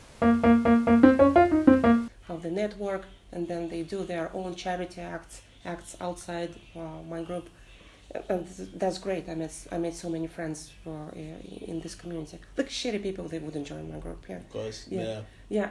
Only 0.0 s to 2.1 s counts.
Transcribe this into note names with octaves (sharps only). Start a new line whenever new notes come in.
A#3
A#3
A#3
A#3
C4
C#4
F4
D#4
C4
A#3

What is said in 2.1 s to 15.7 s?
how they network, and then they do their own charity acts acts outside uh, my group and that's great. I met I made so many friends uh, in this community. Like shitty people, they wouldn't join my group. Yeah. Of course. Yeah. Yeah. Yeah,